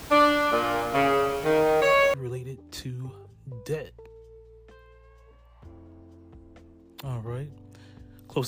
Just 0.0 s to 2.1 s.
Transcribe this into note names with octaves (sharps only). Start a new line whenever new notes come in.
D4
A#2
C#3
D#3
C#5